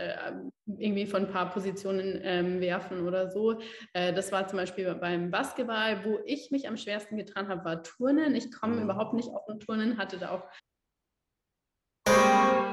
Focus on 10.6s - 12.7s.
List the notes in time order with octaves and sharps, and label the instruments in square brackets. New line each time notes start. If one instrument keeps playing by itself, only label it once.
[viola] G3 A#3 [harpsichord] G#3 [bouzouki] C4 [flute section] B5 C#6